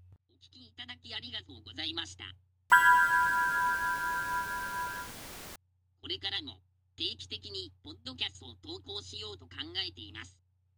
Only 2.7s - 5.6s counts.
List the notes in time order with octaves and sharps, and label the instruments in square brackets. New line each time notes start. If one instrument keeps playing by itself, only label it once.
[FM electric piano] B5 F6 G6 G#6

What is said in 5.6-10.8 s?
これからも定期的にポッドキャストを投稿しようと考えています。